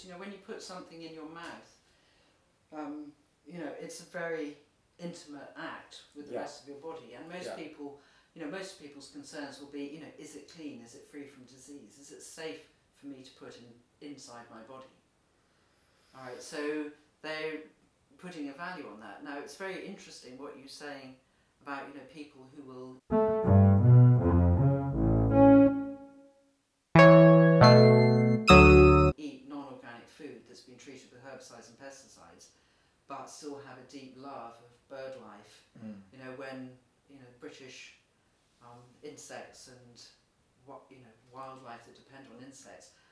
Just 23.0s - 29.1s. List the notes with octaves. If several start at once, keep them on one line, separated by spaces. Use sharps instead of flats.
A3
G2
B2
F2
C#3
A1
C#4
E3 C#5
B2 A3 C7
D2 F#3 D#6 E6 D#7